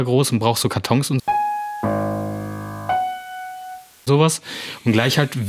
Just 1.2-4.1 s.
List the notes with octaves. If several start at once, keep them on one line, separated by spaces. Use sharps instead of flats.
G#5
G#1
F#5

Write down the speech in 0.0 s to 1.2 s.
groß und braucht so Kartons und